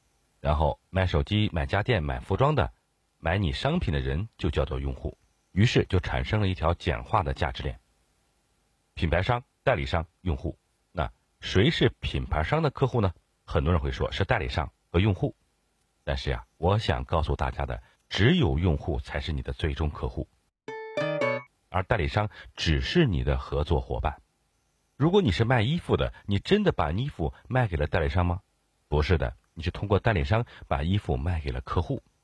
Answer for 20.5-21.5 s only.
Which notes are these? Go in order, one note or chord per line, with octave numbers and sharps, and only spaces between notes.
A4
D#3 D5
B2 A4 C#5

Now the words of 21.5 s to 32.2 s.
而代理商只是你的合作伙伴。如果你是卖衣服的，你真的把衣服卖给了代理商吗？不是的，你是通过代理商把衣服卖给了客户，